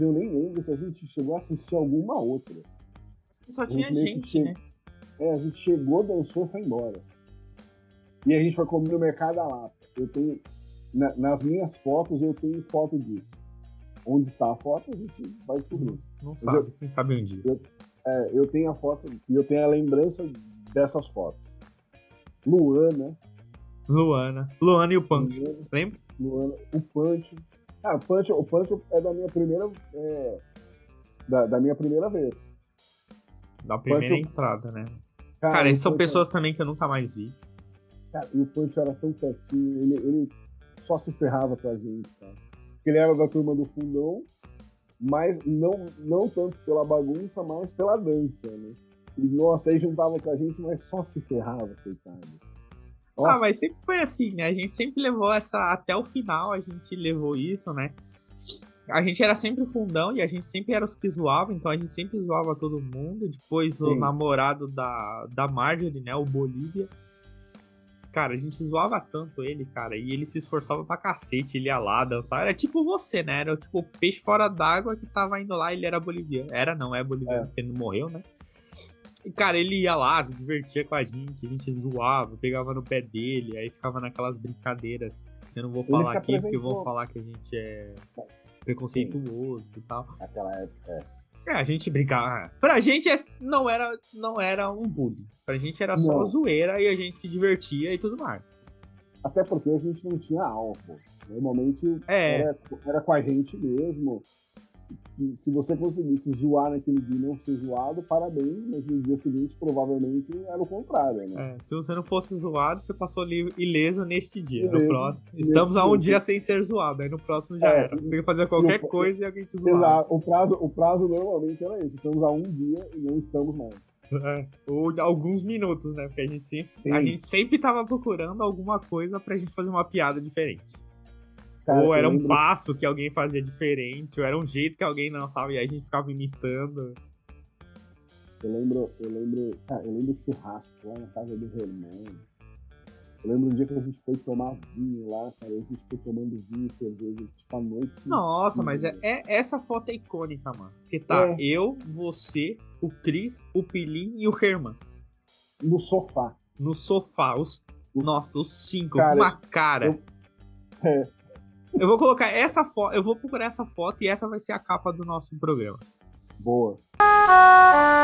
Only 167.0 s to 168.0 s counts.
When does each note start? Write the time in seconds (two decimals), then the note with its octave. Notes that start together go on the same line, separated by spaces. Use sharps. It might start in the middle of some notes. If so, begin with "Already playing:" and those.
Already playing: G#4
167.28 F#4
167.73 D4